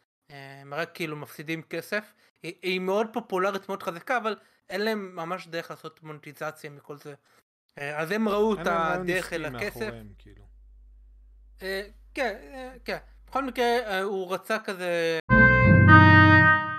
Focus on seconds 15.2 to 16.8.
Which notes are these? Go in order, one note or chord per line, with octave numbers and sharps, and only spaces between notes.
B1 A3 C5
G2 B2 E3
D#4